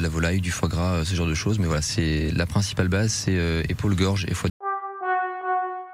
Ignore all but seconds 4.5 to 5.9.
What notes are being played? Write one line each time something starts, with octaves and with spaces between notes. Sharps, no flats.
G4
F#4
F#4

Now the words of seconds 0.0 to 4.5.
la volaille, du foie gras, ce genre de choses. Mais voilà, c'est la principale base, c'est épaule, gorge et foie